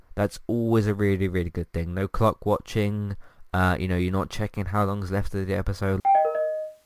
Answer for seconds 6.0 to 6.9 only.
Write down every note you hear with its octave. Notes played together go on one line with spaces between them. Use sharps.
G5
D#5
A#4
D#5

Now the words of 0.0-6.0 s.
That's always a really really good thing. No clock watching. Uh, you know, you're not checking how long's left of the episode.